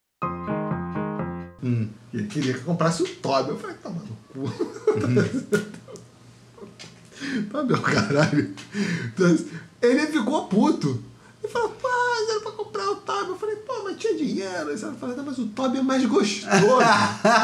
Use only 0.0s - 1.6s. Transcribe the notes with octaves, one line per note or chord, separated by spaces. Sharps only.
F2 C6 D#6
D#3 G#3
F2
D#3 G#3
F2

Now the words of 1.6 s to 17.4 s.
Hum. E ele queria que eu comprasse o Toby. Eu falei, toma no cu. Toby é o caralho. Então, ele ficou puto. Ele falou, pô, era pra comprar o Toby. Eu falei, pô, mas tinha dinheiro. Ela falou, mas o Toby é mais gostoso.